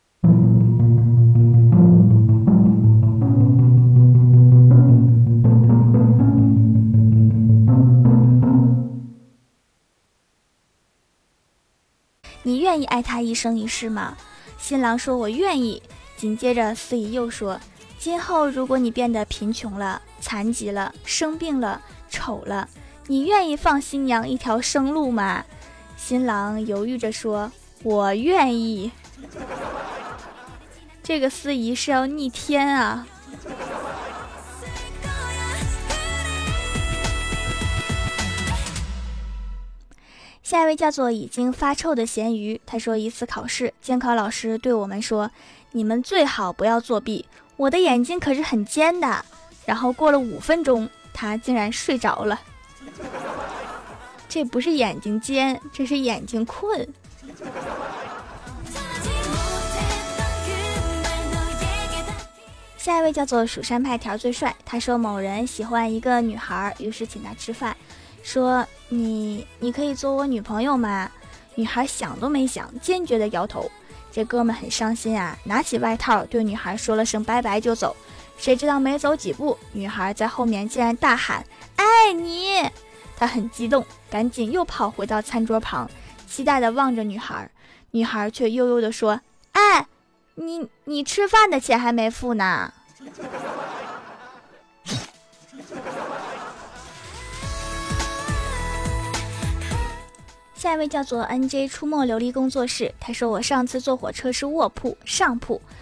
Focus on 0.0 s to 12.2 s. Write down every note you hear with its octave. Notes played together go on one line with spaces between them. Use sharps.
A#2 E3 F#3
A#2
A#2
A#2
A#2
A#2
A#2
A#2
A2 F3 G3
A2
A2
A2
A2 F#3 G#3
A2
A2
A2
B2 B3 C#4
B2
B2
B2
B2
B2
B2
B2
A#2 B3 C#4
A#2
A#2
A#2
A#2 A3 B3
A#2
G#3 A#3
A#2
A3 B3
A#2
A2 B3 C#4
A2
A2
A2
A2
A2
A2
A2
B2 A#3 C4
B2
B2 A3 B3
B2
B2 A#3 C4